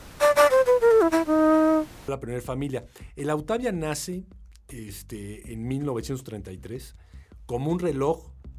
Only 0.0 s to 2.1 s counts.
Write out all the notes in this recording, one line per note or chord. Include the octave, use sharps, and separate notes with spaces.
D5
D5
C5
B4
A#4
A4
E4
E4
D#4